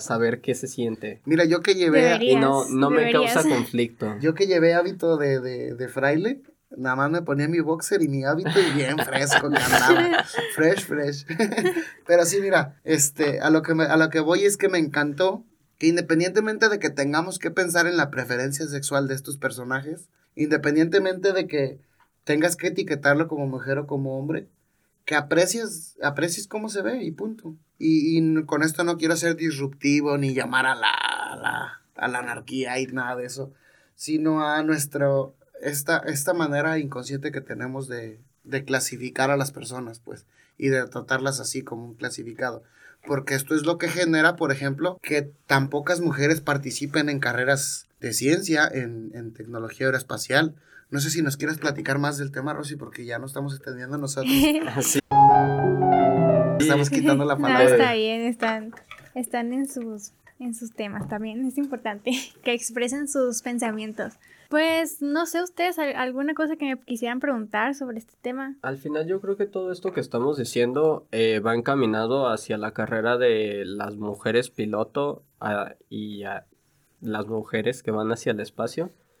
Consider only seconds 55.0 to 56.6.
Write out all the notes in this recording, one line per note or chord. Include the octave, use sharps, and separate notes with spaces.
C#3 G#5
C#3 F#5
G5
C#3
G5
F#3
C#4 F#5
F5
C3 E5
E3 E5
D#5
C3 D5